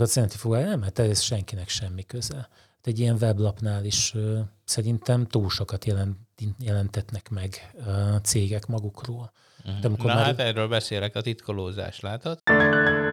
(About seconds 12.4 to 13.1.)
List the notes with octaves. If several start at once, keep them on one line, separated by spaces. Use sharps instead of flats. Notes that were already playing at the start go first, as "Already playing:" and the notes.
E2 D3 A3 D4 A6
G#6
F#6
G#6